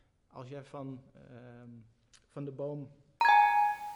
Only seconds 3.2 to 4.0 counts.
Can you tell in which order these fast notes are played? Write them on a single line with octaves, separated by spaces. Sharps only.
A#5 G#6 G#5